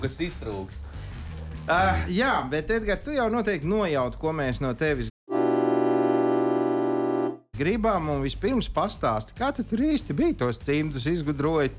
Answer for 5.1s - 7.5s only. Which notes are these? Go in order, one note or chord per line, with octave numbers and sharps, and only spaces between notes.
B2 D4 E4 F4 G4